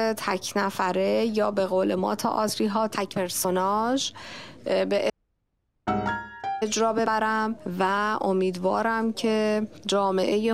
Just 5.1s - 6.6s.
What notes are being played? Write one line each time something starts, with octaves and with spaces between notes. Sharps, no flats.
C2 G#2 F#5 E6
A#5 F6 G#6
G5